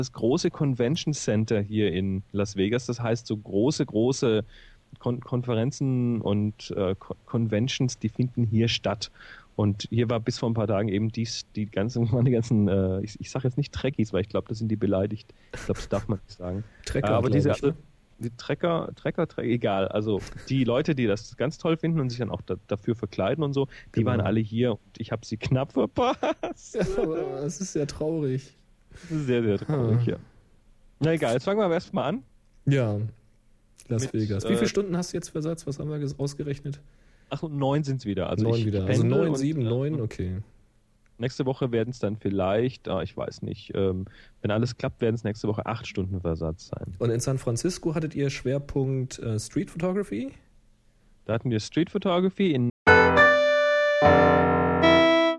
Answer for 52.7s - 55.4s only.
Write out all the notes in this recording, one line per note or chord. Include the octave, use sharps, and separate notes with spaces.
F1 A4 B4 F#6
D5 D6 A6
F1 D3
E4